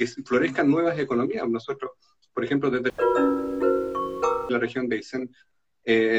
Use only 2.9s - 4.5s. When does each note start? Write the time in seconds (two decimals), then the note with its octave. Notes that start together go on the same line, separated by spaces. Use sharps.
2.98 F4 F#4 A#4 B4 D5
3.15 C#4 E4 B4 D5 E6
3.61 E4 F#4 A#4 C5
3.95 C#6
4.22 A#4 B4 G5 A#5 D6 E6